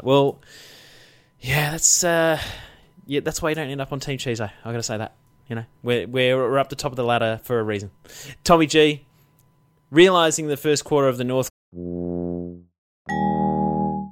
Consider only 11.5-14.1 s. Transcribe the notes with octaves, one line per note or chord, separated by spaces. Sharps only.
F2
D#2 G3 G#5